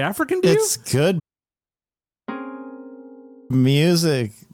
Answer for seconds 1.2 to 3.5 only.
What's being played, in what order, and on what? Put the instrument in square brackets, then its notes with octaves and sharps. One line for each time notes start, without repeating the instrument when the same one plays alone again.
[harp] C4 C#4 G#4 A#4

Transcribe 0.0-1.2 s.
African to It's good